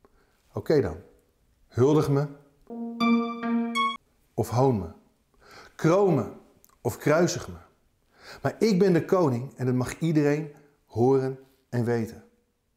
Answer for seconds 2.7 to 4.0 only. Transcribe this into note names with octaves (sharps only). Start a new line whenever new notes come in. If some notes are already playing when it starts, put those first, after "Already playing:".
Already playing: A#3
A#3 D6
A#3
C#6